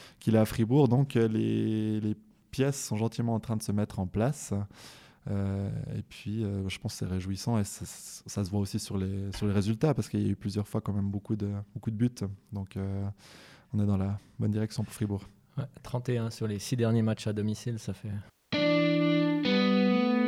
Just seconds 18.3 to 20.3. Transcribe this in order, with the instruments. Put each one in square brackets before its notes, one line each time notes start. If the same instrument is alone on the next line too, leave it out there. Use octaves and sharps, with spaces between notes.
[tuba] E3 [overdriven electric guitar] D4
[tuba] G3 [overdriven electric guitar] B3
[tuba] A3